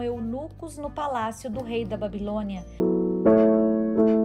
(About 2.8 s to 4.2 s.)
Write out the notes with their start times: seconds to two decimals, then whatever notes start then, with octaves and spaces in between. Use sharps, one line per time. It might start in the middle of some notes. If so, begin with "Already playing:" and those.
Already playing: F#3 B3 E4 A4
3.25 A3 E4 A4 C#5
3.95 A3 E4 A4